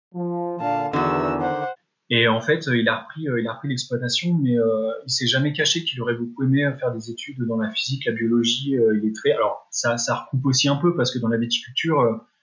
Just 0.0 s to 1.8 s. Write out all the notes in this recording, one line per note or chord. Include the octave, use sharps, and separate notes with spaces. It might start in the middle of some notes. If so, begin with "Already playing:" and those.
F3
A#2 D3 F5 A5
E2 D3 D#3 F#4 E6
C5 F#5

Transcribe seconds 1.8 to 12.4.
Et en fait, il a repris, euh, il a repris l'exploitation, mais euh, il s'est jamais caché qu'il aurait beaucoup aimé faire des études dans la physique, la biologie. il est très, alors ça, ça recoupe aussi un peu parce que dans la viticulture,